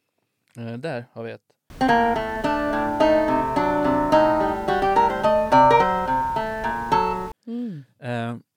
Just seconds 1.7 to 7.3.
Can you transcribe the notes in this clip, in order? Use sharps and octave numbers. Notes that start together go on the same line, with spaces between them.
C4
A2 A#3
A3
A3 D4
A2
A3 D#4
C3
F#3 D4
C3
A2 D#4
G3
G3 F#4
G4
A2 A#4
C5
A3 D#5
C3 D5
A#4
F#3 C5
C3
A3
A#2
F#3 A4